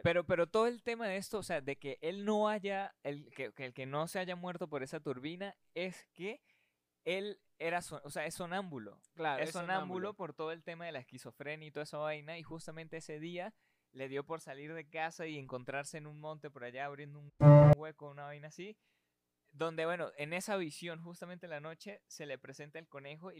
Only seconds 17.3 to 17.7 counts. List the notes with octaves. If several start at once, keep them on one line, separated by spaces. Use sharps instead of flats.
D3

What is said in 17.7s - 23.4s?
hueco, una vaina así. Donde, bueno, en esa visión, justamente en la noche, se le presenta el conejo y